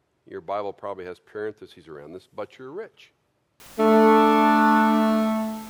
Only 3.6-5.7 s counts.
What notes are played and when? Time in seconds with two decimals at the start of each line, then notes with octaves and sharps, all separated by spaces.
3.79 A3 D4